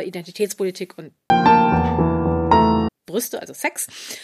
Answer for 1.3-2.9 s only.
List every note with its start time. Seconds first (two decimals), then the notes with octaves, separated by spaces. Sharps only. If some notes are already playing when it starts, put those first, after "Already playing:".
Already playing: F3 A#3 G5
1.46 A#3 A5
1.72 E2
1.98 E3
2.25 E2
2.51 A3 A#5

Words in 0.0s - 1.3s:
Identitätspolitik und